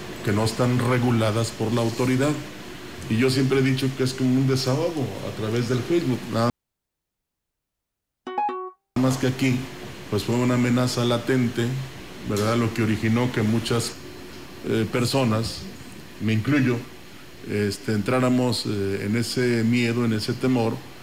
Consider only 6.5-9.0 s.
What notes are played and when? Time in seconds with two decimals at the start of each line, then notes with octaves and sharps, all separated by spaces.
8.27 F#4
8.38 G#5
8.49 F#4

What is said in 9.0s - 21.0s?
más que aquí, pues fue una amenaza latente, ¿verdad? Lo que originó que muchas eh, personas, me incluyo, este, entráramos eh, en ese miedo, en ese temor,